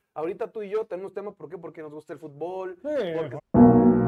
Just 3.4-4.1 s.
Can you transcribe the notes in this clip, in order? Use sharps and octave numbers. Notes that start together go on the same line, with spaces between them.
B1 B2 A#3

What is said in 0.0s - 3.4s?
ahorita tú y yo tenemos tema, ¿por qué? Porque nos gusta el fútbol, Sí, porque, bueno.